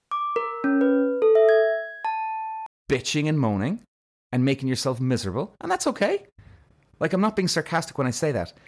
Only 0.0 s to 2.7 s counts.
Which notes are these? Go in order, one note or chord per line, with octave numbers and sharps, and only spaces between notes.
D6
A#4
C#4
B4
A4
E5
G#6
A5